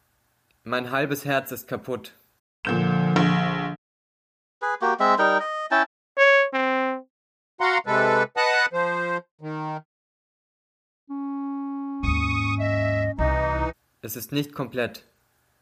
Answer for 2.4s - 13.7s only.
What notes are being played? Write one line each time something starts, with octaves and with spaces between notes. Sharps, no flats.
A#2 D3 F3 G6 E7
A#1
G#4 B4
A#3 F#4 G4
G#3 C4 E5
G3 D#4 A#4 G5
D#5
C#4 E4 G5 A5
C#5
C4
F#4 F5 F#5 A#5 C6
C3 G#3 A4 B4
B4 D#5 F#5 A5 D#6 F#6
F3 C5
D#3
C#4
D#2 G#2 C#6 D#6
D#5 E5
C2 E3 D#4 D#5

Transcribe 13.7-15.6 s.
Es ist nicht komplett.